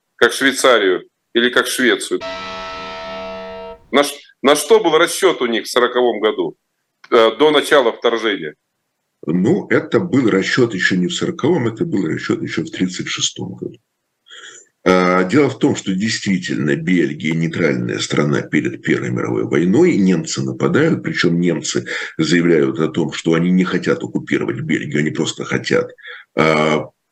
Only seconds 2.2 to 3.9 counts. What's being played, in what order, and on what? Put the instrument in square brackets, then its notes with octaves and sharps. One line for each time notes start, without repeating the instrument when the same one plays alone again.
[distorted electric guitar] A#4 E5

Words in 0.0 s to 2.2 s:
как Швейцарию или как Швецию.